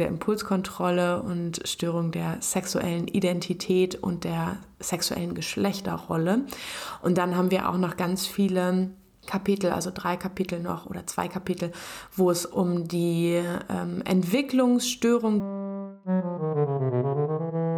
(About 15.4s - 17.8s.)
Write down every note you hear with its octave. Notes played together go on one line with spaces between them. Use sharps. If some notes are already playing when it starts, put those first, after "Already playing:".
Already playing: G3
F#3
F3
D#3
D3
C#3
C3
B2
C#3
D3
D#3
E3
E3